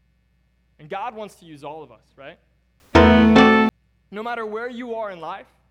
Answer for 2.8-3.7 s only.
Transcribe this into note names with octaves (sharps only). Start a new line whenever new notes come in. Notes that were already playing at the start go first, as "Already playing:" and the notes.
E2 A3 B3 E4 A4 A#4 C5 A6
C4 F#4 A4 D5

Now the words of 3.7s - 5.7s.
No matter where you are in life,